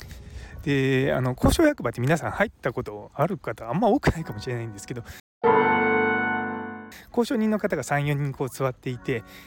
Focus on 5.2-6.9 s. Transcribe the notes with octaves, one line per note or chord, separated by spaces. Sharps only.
G1 A3 B3 A4 A#4 F#5 B5 C6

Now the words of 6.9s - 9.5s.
交渉人の方が34人こう座っていて